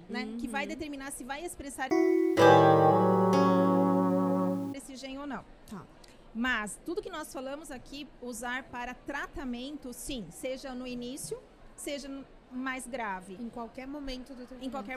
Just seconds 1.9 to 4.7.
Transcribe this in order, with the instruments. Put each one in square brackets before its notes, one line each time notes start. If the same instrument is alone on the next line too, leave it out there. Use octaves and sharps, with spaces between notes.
[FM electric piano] E4 F#4
[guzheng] A2 G3 G4 [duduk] D#3 [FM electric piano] E4 B4 G#5
[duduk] F#3
[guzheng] C#4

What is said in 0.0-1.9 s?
né? Que vai Uhum. determinar se vai expressar